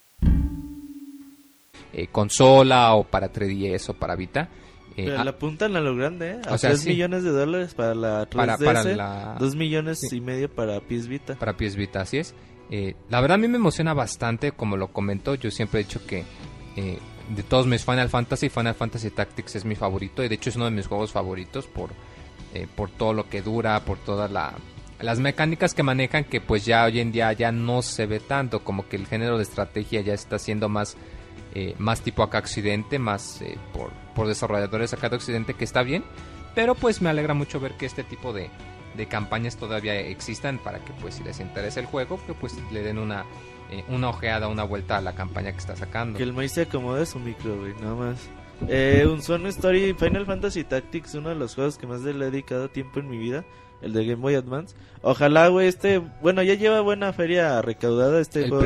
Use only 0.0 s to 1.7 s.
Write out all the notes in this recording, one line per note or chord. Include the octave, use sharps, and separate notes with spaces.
C#4 D4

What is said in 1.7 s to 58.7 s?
eh, consola o para 3DS o para Vita. Eh, Pero ah, la apuntan a lo grande, ¿eh? A O sea, 3 sí. millones de dólares para la 3DS, Para- para la- 2 millones Sí. y medio para PS Vita. para PS Vita, así es. La verdad a mí me emociona bastante, como lo comentó, yo siempre he dicho que de todos mis Final Fantasy, Final Fantasy Tactics es mi favorito y de hecho es uno de mis juegos favoritos por, eh, por todo lo que dura, por todas la- las mecánicas que manejan que pues ya hoy en día ya no se ve tanto, como que el género de estrategia ya está siendo más, eh, más tipo acá occidente, más eh, por, por desarrolladores acá de occidente que está bien, pero pues me alegra mucho ver que este tipo de, de campañas todavía existan para que pues si les interesa el juego que pues le den una eh, una ojeada una vuelta a la campaña que está sacando Que el maíz se acomode su micro, güey, nada más. Eh, un Swan Story Final Fantasy Tactics, uno de los juegos que más le he dedicado tiempo en mi vida, el de Game Boy Advance. Ojalá, güey, este, bueno, ya lleva buena feria recaudada este el juego.